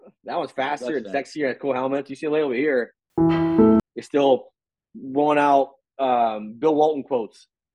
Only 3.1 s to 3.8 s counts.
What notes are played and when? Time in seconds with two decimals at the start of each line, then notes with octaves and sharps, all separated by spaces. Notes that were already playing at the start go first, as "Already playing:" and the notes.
3.18 E3
3.58 A3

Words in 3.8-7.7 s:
is still rolling out um, Bill Walton quotes.